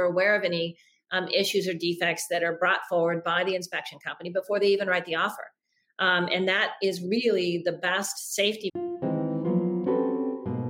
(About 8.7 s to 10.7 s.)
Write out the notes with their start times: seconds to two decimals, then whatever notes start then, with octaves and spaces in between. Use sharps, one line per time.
8.75 F4
9.02 D#3 E3 G#3 C4
9.45 F3 F#3 A#3 B3 F4
9.86 C4 C#4 F#4 G4 A4 B4
10.46 G#2 B2 A#3